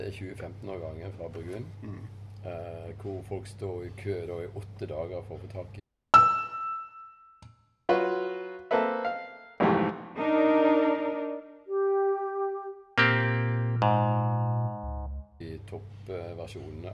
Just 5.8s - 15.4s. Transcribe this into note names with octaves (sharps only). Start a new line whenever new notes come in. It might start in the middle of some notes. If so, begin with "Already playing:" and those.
E6
F#3 F4 F#4 B4
A#3 C4 A4 B4 E5
F5
B1 F2 G#2 C3 E3 A3
D4 D#4 A#4 D5
G4
A#2 A#3 C4 G4
G#2
C#2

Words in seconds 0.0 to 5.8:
er 2015-årgangen fra Burgund, eh, hvor folk står i kø da i åtte dager for å få tak